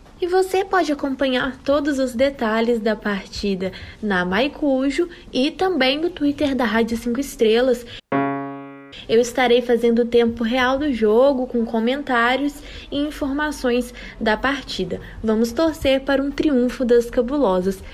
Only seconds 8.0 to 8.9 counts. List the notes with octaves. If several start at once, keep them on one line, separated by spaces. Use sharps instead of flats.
C#3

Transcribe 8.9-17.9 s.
Eu estarei fazendo o tempo real do jogo com comentários e informações da partida. Vamos torcer para um triunfo das cabulosas.